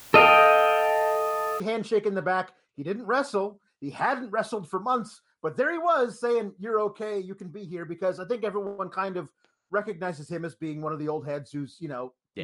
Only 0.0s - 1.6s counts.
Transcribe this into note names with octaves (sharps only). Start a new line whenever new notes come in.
A4 D#5 F5 G5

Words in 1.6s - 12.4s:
handshake in the back. He didn't wrestle. He hadn't wrestled for months, but there he was saying, "You're okay. You can be here." Because I think everyone kind of recognizes him as being one of the old heads who's you know Yes.